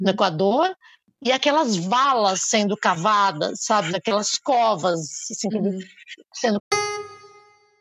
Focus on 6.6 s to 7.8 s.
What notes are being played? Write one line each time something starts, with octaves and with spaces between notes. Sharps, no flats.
G#4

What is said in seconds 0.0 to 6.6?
no Equador, e aquelas valas sendo cavadas, sabe, aquelas covas assim, uhum. sendo